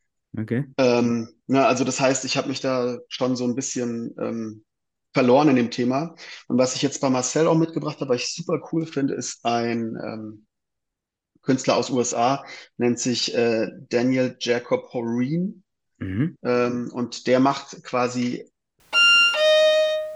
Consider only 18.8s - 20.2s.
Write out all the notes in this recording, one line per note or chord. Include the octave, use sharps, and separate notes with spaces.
F6
D#5